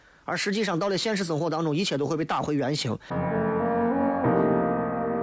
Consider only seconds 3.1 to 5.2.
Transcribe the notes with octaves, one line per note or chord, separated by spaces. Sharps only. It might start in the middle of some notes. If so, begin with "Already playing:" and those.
Already playing: F#1 F2 C#3
A3
A#3
C#4
C2 C3 F3 A3 A#3 D#4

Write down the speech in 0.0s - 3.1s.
而实际上，到了现实生活当中，一切都会被打回原形。